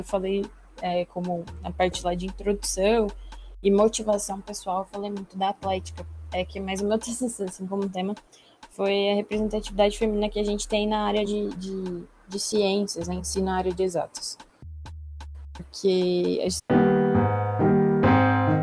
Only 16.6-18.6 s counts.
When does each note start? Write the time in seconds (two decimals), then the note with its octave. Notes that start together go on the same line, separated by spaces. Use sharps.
16.70 D#3 G3 A#3 B3
17.15 G#2
17.59 D#3 G3 A#3
18.03 G#2 C4
18.47 D#3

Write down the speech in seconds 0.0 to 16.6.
falei é, como a parte lá de introdução e motivação pessoal, eu falei muito da atlética. É que mais o meu TCC, assim, como tema, foi a representatividade feminina que a gente tem na área de, de, de ciências, né, ensino na área de exatas. Porque